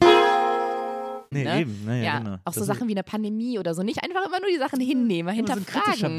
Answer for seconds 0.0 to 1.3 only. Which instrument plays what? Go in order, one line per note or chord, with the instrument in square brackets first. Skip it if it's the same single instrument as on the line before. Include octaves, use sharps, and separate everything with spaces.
[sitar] A#3 C4 G#4 [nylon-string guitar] F4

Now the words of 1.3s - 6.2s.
Nee, ne? eben. Naja, genau. Auch so Das Sachen wie eine Pandemie oder so. Nicht einfach immer nur die Sachen hinnehmen, Immer so ein kritischer hinterfragen.